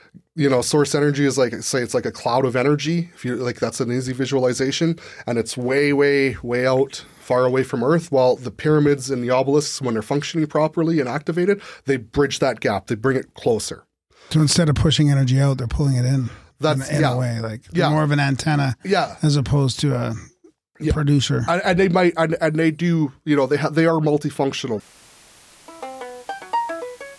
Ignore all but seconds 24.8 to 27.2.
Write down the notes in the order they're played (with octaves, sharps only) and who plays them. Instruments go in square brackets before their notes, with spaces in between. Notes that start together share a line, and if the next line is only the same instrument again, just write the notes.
[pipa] E4
C4
B3
G5
F#3
A#5
E4
B4
C#5